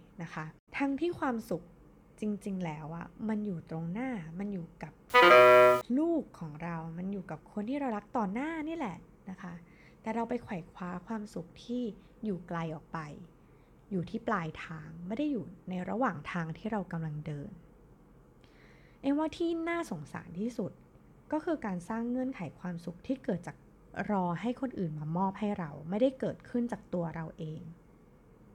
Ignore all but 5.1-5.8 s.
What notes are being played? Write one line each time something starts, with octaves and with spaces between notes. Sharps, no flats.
B3
F3
B2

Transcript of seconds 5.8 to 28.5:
ลูกของเรา มันอยู่กับคนที่เรารักต่อหน้านี่แหละนะคะแต่เราไปไขว่คว้าความสุขที่อยู่ไกลออกไปอยู่ที่ปลายทาง ไม่ได้อยู่ในระหว่างทางที่เรากำลังเดินเอ็มว่าที่น่าสงสารที่สุดก็คือการสร้างเงื่อนไขความสุขที่เกิดจากรอให้คนอื่นมามอบให้เรา ไม่ได้เกิดขึ้นจากตัวเราเอง